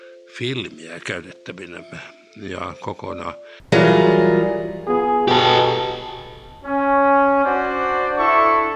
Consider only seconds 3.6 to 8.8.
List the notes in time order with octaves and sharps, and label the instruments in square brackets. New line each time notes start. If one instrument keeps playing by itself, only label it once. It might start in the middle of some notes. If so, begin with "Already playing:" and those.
[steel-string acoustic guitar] E3 F#3 G3 F4 G#4 A#4
[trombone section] B3 F4 G#4
[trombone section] B2 [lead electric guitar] G4 A4
[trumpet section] C#4
D4 F#4 C5 D5
D4 E4 A4 E5 C#6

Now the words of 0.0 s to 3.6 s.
filmiä käytettävinä ja kokonaan